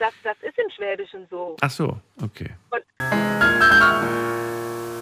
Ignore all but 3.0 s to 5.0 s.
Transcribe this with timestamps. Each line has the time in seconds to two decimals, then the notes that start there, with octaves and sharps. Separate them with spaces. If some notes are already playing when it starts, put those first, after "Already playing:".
Already playing: C3 G#6
3.11 E3 G#3
3.41 A#2 F6 G#6
3.61 E6 G6
3.71 G#3 G6
3.80 C#6 F6
4.01 A#2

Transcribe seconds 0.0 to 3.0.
das, das ist im Schwäbischen so. Ach so, okay. Und,